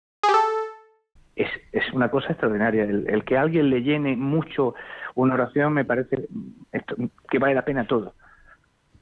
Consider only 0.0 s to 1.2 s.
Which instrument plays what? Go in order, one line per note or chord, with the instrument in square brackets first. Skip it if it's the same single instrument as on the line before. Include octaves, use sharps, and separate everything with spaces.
[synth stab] G#4
G4
A4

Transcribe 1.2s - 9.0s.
es, es una cosa extraordinaria. El, el que a alguien le llene mucho una oración me parece esto, que vale la pena todo.